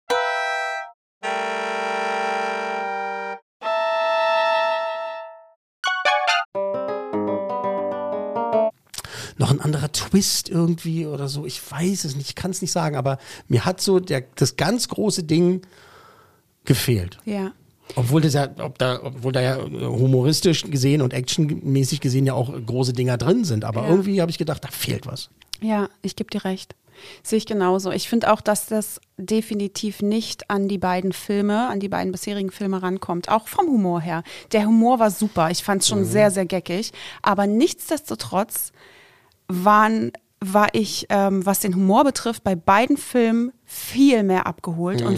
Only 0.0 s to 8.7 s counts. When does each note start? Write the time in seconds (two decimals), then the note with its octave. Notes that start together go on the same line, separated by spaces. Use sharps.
0.10 B4 E5 F5 G5 A#5 E6
1.23 G3 A3 A#4 G5
3.63 E5 A5 A#5
5.84 F#5 C#6 F#6
6.05 D5 F#5 G#5 C#6
6.27 F5 G5 A5 D#6 F6 F#6
6.55 G3
6.74 C4
6.88 G#4
7.13 G#2
7.27 G3
7.49 B3
7.64 G3
7.78 G2
7.91 D4
8.12 G#3
8.36 A#3
8.53 A3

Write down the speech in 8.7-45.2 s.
noch ein anderer Twist irgendwie oder so. Ich weiß es nicht, ich kann es nicht sagen, aber mir hat so der, das ganz große Ding gefehlt. Ja. Obwohl das ja, ob da, obwohl da ja humoristisch gesehen und actionmäßig gesehen ja auch große Dinger drin sind. Aber Ja. irgendwie habe ich gedacht, da fehlt was. Ja, ich gebe dir recht. Sehe ich genauso. Ich finde auch, dass das definitiv nicht an die beiden Filme, an die beiden bisherigen Filme rankommt. Auch vom Humor her. Der Humor war super. Ich fand es schon sehr, sehr geckig. Aber nichtsdestotrotz waren, war ich, ähm, was den Humor betrifft, bei beiden Filmen viel mehr abgeholt und